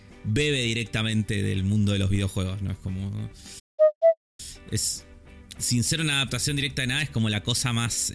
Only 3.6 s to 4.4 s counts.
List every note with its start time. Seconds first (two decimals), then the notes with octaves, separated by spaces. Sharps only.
3.79 D#5
4.02 E5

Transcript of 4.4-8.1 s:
Es. Sin ser una adaptación directa de nada, es como la cosa más.